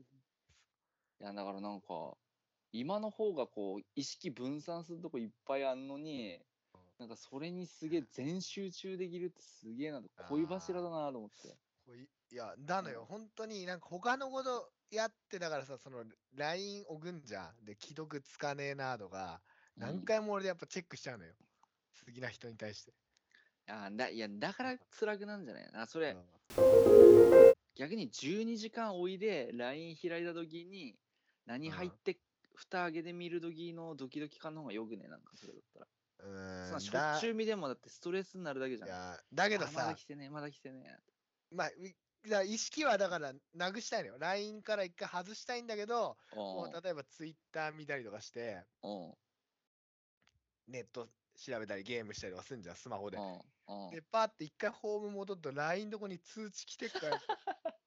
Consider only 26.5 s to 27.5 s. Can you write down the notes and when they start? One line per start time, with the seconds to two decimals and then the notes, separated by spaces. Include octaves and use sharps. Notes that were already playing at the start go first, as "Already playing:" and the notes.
26.58 C5
26.72 A#4
26.86 G#4
27.00 F4
27.17 A#4
27.32 C5